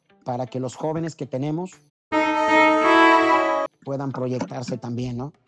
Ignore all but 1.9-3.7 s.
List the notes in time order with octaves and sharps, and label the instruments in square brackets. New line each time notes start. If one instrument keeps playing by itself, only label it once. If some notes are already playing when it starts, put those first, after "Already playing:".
[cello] D#4 [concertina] A4
[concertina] D#5
[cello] D#4
[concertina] A4
[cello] E4 [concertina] F#4
[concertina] D#5
C#4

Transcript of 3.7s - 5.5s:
puedan proyectarse también, ¿no?